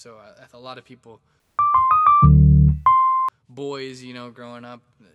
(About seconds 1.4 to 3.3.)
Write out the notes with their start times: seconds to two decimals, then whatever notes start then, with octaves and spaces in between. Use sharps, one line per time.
1.59 D6
1.74 C6
1.91 D#6
2.07 D6
2.22 D2 D3 F#3
2.86 C6